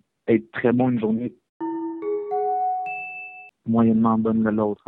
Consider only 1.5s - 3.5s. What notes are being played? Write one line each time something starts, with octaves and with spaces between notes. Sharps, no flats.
E4
G#4
F#5
E7